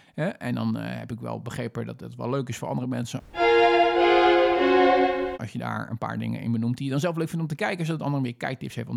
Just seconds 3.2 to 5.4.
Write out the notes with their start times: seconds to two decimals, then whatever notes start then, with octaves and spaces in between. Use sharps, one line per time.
3.37 F4 A#4 F5 G#5
3.96 F4 G#4 C5 F#5
4.55 C#4 F#4 C5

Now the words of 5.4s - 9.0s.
als je daar een paar dingen in benoemt die je dan zelf leuk vindt om te kijken... zodat anderen meer kijktips hebben.